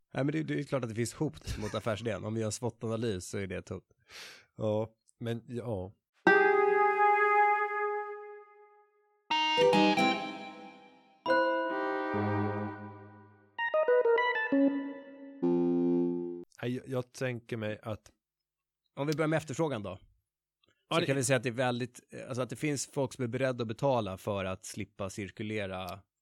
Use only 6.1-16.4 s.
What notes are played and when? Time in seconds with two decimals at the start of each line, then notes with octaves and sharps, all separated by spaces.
6.27 G4 G#4
9.31 D#4
9.57 G4 B4
9.73 G3 G#3 D#4
9.97 G#3 C4 E4 G5
11.26 E4 C5 B5 F#6
11.67 D#4 G4
12.13 G#2
13.58 A#5
13.74 D#5
13.88 B4
14.05 A#4
14.18 B5
14.35 A5
14.52 C#4
15.43 F2